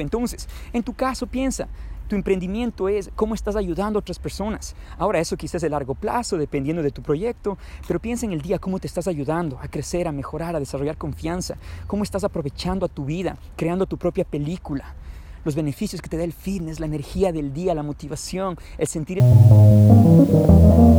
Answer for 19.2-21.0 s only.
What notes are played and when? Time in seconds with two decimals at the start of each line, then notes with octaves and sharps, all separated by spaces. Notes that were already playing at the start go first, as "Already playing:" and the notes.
Already playing: B2 B3
19.31 G#2
19.50 G#2
19.70 G#2
19.89 G2 A#3
20.05 G2 E3
20.19 C#4
20.29 G2 D#3
20.48 E2 G3
20.63 G#3
20.68 E2
20.77 A#3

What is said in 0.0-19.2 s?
Entonces, en tu caso, piensa, tu emprendimiento es cómo estás ayudando a otras personas. Ahora, eso quizás es a largo plazo, dependiendo de tu proyecto, pero piensa en el día cómo te estás ayudando a crecer, a mejorar, a desarrollar confianza, cómo estás aprovechando a tu vida, creando tu propia película los beneficios que te da el fitness, la energía del día, la motivación, el sentir